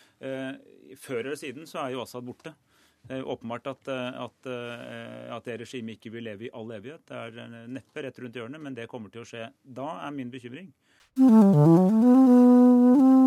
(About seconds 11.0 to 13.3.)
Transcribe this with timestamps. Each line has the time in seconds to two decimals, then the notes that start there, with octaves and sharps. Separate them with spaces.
11.17 C4
11.29 A3
11.42 G3
11.53 D3
11.66 E3
11.77 F#3
11.89 A3
12.02 B3
12.15 C4
12.27 B3
12.95 D4
13.00 C4